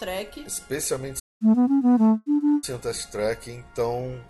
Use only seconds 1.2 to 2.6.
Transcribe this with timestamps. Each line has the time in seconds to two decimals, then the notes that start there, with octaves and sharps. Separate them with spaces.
1.42 A3
1.56 B3
1.68 C#4
1.83 B3
1.99 A3
2.27 D4
2.42 D4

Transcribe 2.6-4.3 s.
sem o test track, então.